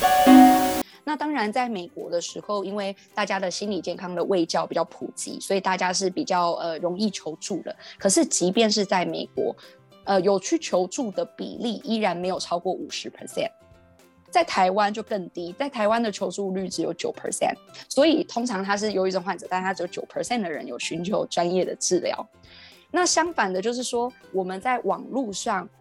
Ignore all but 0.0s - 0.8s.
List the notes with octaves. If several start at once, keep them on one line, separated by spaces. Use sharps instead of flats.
C#5 D5 F#5
C4 D#4 F#4 C5 C#5 F#5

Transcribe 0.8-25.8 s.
那当然，在美国的时候，因为大家的心理健康的卫教比较普及，所以大家是比较呃容易求助的。可是，即便是在美国，呃，有去求助的比例依然没有超过五十 percent。在台湾就更低，在台湾的求助率只有九 percent。所以，通常他是忧郁症患者，但他只有九 percent 的人有寻求专业的治疗。那相反的，就是说我们在网络上。